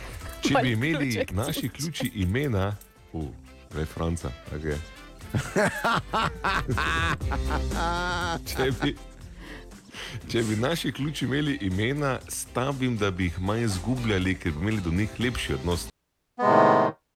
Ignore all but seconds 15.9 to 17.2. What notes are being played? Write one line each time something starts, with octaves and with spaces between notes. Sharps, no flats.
A2 C3 D#3 G#3 B3